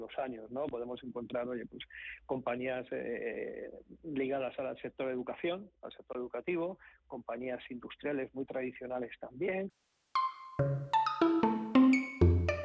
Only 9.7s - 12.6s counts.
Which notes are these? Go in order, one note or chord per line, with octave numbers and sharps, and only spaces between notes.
C6
C#3
A5
D#6
E4
A3
C4
C#7
F2
D5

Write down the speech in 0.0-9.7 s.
los años, ¿no? Podemos encontrar, oye, pues compañías eh, ligadas al sector de educación, al sector educativo, compañías industriales muy tradicionales también,